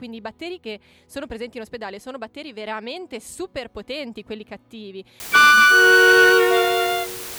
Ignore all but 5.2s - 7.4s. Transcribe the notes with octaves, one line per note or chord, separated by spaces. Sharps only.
D6 F#6
F#4 A#4
F5